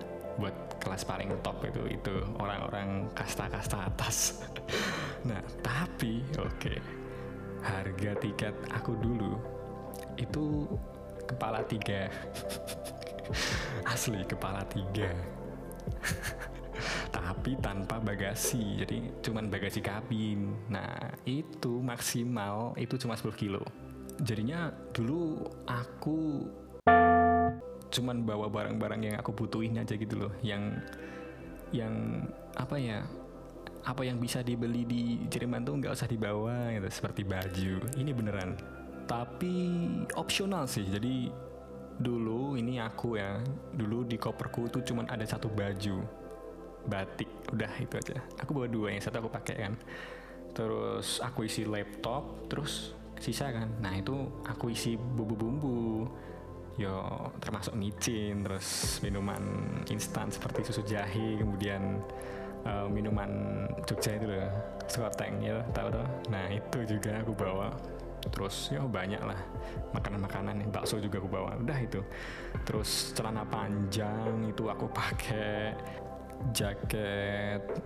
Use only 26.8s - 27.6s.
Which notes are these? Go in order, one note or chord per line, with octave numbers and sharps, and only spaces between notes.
F2 B3 A4 F5 D6 A6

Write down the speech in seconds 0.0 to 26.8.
buat kelas paling top itu itu orang-orang kasta-kasta atas. Nah tapi oke okay, harga tiket aku dulu itu kepala tiga asli kepala tiga. Tapi tanpa bagasi jadi cuman bagasi kabin. Nah itu maksimal itu cuma 10 kilo. Jadinya dulu aku